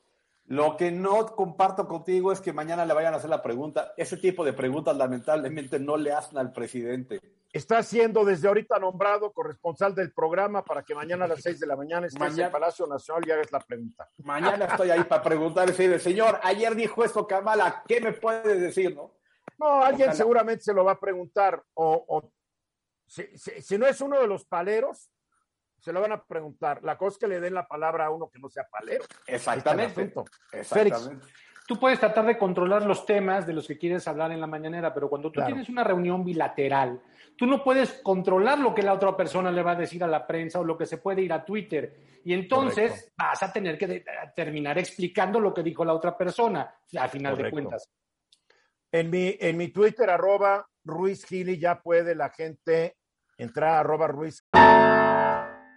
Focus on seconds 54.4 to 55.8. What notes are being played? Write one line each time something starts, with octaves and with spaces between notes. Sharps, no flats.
G#1 A3 A5 A#5 A6 A#6